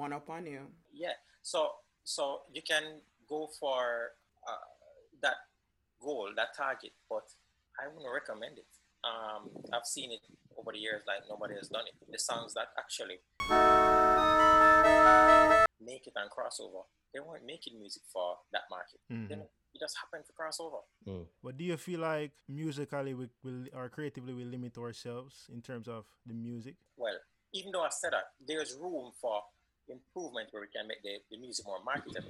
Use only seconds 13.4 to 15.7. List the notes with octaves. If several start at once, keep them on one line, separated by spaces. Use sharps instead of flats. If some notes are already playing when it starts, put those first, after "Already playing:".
Already playing: C#6
A3 D#4 F#4 A4
D#4 A4 D#6
B5
A5
D#4 A4 E5
F#5
E5
A4 E5